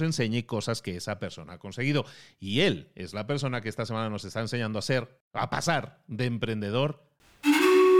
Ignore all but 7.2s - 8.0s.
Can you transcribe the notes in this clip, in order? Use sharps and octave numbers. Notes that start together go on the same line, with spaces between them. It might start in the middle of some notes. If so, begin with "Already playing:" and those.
D4
D#4
F#4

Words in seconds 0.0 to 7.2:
enseñe cosas que esa persona ha conseguido. Y él es la persona que esta semana nos está enseñando a ser a pasar de emprendedor